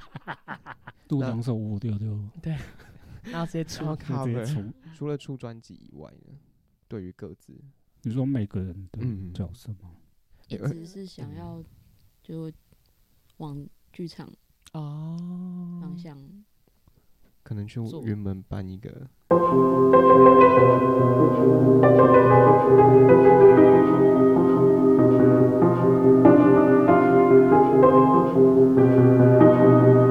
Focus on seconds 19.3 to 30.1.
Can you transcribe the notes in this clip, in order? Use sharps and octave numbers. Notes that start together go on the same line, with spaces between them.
F3 C5
C3
C3
F3 C5
C5
C3
C5
C3 B4
B2 C5
B2
B2
D#3
C3
C3
B2 D5
B2 C5
B4
B2 G#4
D#3 G#4
C3 G4
G#4
C3
F3 B4
G#4
C3
G4
C3
D#4
F3
C3
C3
F3
C3
C3
B2 D#4
B2
B2
F3
C3
C3
F3 D4
C3
D#4
C3
F3 F4
C3
C3
D#3 G#4
C3
C5
C3
F3
C3
C3
B2 G4
B2
B2
F3 D#4
C3
C3